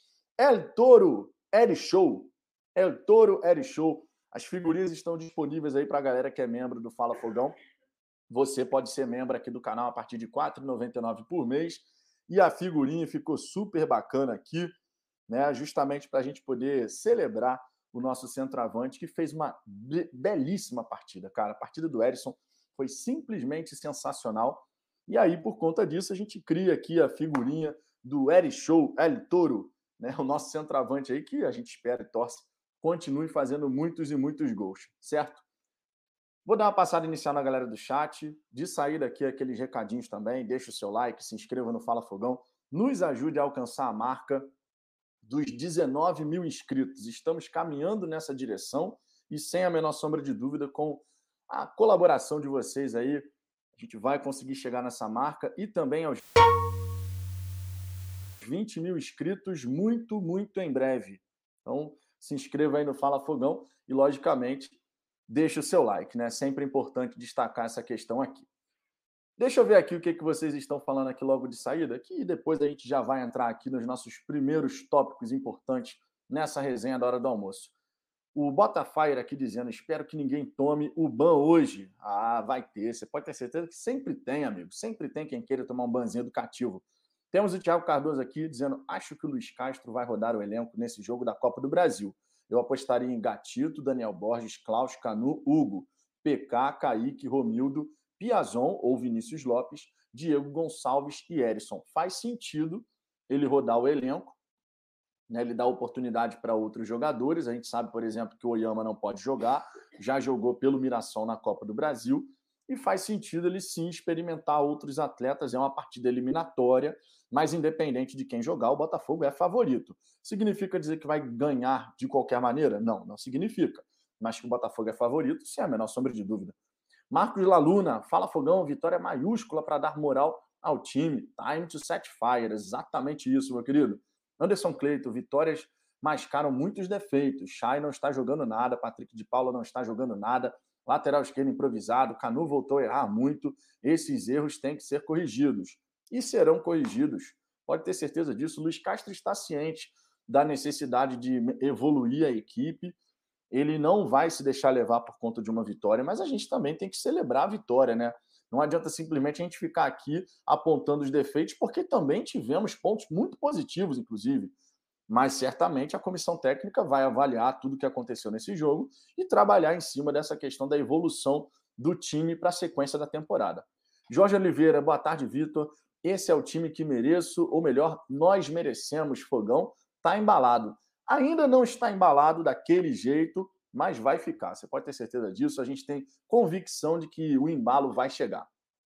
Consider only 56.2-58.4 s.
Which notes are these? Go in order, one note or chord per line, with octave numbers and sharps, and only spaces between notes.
F#2 A#4 A#5 C#6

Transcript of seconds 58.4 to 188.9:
20 mil inscritos muito, muito em breve. Então, se inscreva aí no Fala Fogão e, logicamente, deixe o seu like, né? Sempre importante destacar essa questão aqui. Deixa eu ver aqui o que, que vocês estão falando aqui logo de saída, que depois a gente já vai entrar aqui nos nossos primeiros tópicos importantes nessa resenha da hora do almoço. O Botafire aqui dizendo: espero que ninguém tome o ban hoje. Ah, vai ter. Você pode ter certeza que sempre tem, amigo. Sempre tem quem queira tomar um banzinho educativo. Temos o Thiago Cardoso aqui dizendo: acho que o Luiz Castro vai rodar o elenco nesse jogo da Copa do Brasil. Eu apostaria em Gatito, Daniel Borges, Klaus, Canu, Hugo, PK, Kaique, Romildo, Piazon ou Vinícius Lopes, Diego Gonçalves e Erisson. Faz sentido ele rodar o elenco né, ele dá oportunidade para outros jogadores. A gente sabe, por exemplo, que o Oyama não pode jogar, já jogou pelo Mirassol na Copa do Brasil, e faz sentido ele sim experimentar outros atletas. É uma partida eliminatória, mas independente de quem jogar, o Botafogo é favorito. Significa dizer que vai ganhar de qualquer maneira? Não, não significa. Mas que o Botafogo é favorito, sem a menor sombra de dúvida. Marcos Laluna, fala Fogão, vitória maiúscula para dar moral ao time. Time to set fire, exatamente isso, meu querido. Anderson Cleito, vitórias mascaram muitos defeitos. Chay não está jogando nada, Patrick de Paula não está jogando nada, lateral esquerdo improvisado, Canu voltou a errar muito. Esses erros têm que ser corrigidos e serão corrigidos. Pode ter certeza disso. Luiz Castro está ciente da necessidade de evoluir a equipe. Ele não vai se deixar levar por conta de uma vitória, mas a gente também tem que celebrar a vitória, né? Não adianta simplesmente a gente ficar aqui apontando os defeitos, porque também tivemos pontos muito positivos, inclusive. Mas certamente a comissão técnica vai avaliar tudo o que aconteceu nesse jogo e trabalhar em cima dessa questão da evolução do time para a sequência da temporada. Jorge Oliveira, boa tarde, Vitor. Esse é o time que mereço, ou melhor, nós merecemos, Fogão. Tá embalado. Ainda não está embalado daquele jeito, mas vai ficar. Você pode ter certeza disso. A gente tem convicção de que o embalo vai chegar.